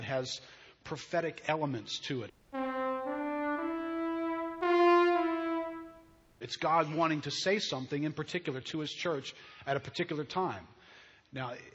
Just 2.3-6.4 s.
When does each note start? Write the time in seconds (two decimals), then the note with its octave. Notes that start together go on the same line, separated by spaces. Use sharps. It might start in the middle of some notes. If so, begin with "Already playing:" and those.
2.53 C4
3.06 D4
3.58 E4
4.62 F4
5.14 E4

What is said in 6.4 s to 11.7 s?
It's God wanting to say something in particular to His church at a particular time. Now,